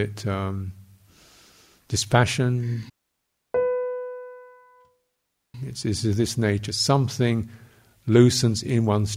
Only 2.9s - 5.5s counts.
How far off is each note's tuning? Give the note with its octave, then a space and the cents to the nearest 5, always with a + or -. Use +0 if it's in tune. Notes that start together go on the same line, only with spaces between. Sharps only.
B4 +15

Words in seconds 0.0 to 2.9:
it um, dispassion.